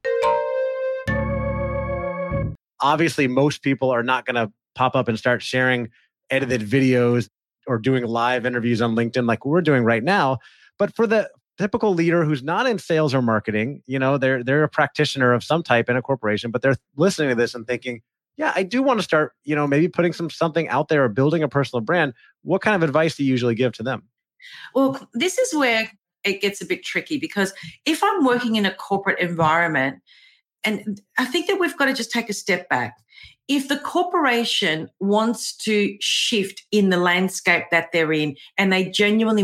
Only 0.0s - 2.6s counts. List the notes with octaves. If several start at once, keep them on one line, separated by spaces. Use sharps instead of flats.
A#4 C5
D5 A#5 C6
C#2 A2 F3 C#5 A6
A#1 D#2 G#2